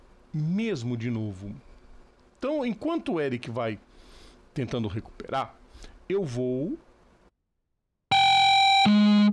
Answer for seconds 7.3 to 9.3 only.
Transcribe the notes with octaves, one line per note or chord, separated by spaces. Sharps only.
F#5 G5
G#3